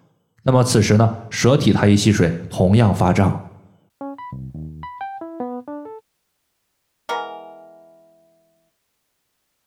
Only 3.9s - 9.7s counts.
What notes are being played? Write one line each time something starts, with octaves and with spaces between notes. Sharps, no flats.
C#4
B5
C2
D#2
B5
G5
E4
B3
D4
A4
E3 G#3 B3 A#4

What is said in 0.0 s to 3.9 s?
那么此时呢，舌体它一吸水，同样发胀。